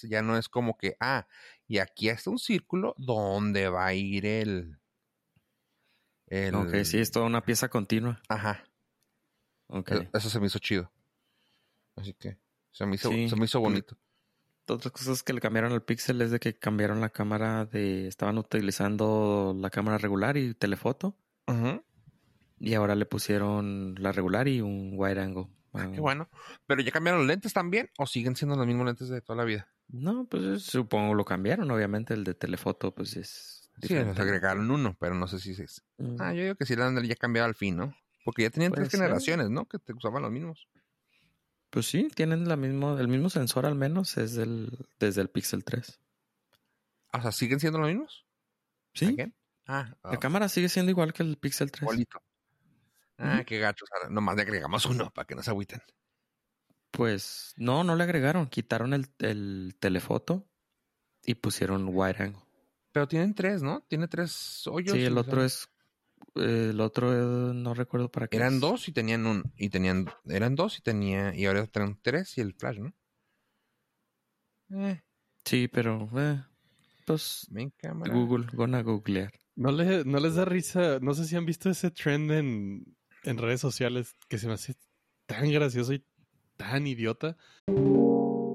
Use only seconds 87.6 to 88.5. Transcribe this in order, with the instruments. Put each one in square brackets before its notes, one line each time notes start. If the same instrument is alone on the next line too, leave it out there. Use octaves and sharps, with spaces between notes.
[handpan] G3
C#3
G3
A#3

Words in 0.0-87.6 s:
Ya no es como que, ah, y aquí está un círculo donde va a ir el. el Ok, sí, es toda una pieza continua. Ajá. Ok. E- Eso se me hizo chido. Así que se me hizo, Sí. se me hizo bonito. Otras cosas que le cambiaron al Pixel es de que cambiaron la cámara de... Estaban utilizando la cámara regular y telefoto. Ujú. Y ahora le pusieron la regular y un wide angle. Ah, Qué bueno. Pero ya cambiaron los lentes también o siguen siendo los mismos lentes de toda la vida. No, pues supongo lo cambiaron. Obviamente el de telefoto pues es... Sí, diferente. les agregaron uno, pero no sé si es. Mm. Ah, yo digo que sí ya cambiado al fin, ¿no? Porque ya tenían tres generaciones, ¿no? Que te usaban los mismos. Pues sí, tienen la mismo, el mismo sensor al menos es del, desde el Pixel 3. O sea, ¿siguen siendo los mismos? Sí, ¿Again? Ah, la ah, cámara sigue siendo igual que el Pixel 3. igualito. Ah, qué gachos. Nomás le agregamos uno para que no se agüiten. Pues no, no le agregaron. Quitaron el, el telefoto y pusieron wide angle. Pero tienen tres, ¿no? Tiene tres hoyos. Sí, el otro sea, es. el otro eh, no recuerdo para qué. Eran es. dos y tenían un. Y tenían. Eran dos y tenía. Y ahora tienen tres y el flash, ¿no? Eh, Sí, pero. eh, pues. Google, gonna googlear. ¿No, le- no les da risa? No sé si han visto ese trend en, en redes sociales que se me hace tan gracioso y tan idiota,